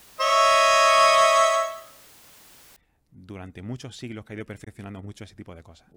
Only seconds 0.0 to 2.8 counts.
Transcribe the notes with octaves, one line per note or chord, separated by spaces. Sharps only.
C#5 D#5 E5